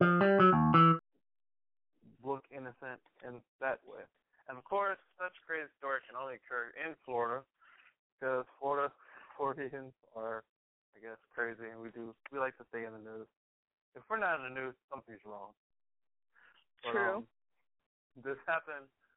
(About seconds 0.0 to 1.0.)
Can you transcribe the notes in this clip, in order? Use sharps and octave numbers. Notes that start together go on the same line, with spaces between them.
F3
G3
F#3
D#2
E3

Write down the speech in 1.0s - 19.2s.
look innocent in that way. And of course, such crazy story can only occur in Florida because Florida Floridians are, I guess, crazy, and we do we like to stay in the news. If we're not in the news, something's wrong. But, True. Um, this happened